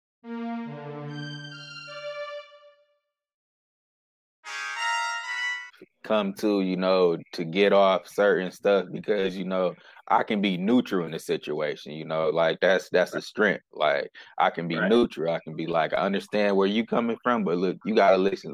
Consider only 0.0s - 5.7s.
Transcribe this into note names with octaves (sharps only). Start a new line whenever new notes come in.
A#3
D3
G6
F6
D5
G#3 C#4 D#4 G4 G#4
E5 F5 A#5
C#4 F#4 B5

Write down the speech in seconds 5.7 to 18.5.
come to, you know, to get off certain stuff because you know I can be neutral in the situation. You know, like that's that's a strength. Like I can be right. neutral. I can be like, I understand where you coming from, but look, you gotta listen,